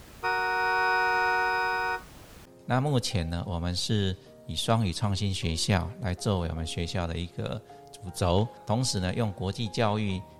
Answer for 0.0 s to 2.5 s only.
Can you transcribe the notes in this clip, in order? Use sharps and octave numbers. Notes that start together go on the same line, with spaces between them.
F#4 A#4 D#6